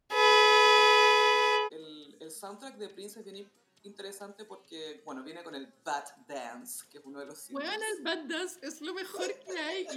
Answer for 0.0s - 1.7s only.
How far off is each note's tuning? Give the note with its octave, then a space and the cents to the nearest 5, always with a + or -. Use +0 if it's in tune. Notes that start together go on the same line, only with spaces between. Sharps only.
G#4 +40 B4 +0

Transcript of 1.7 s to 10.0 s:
el, el soundtrack de Prince es bien in- interesante porque, bueno, viene con el Bat Dance, que es uno de los. Bueno, el Bad Dance es lo mejor que hay.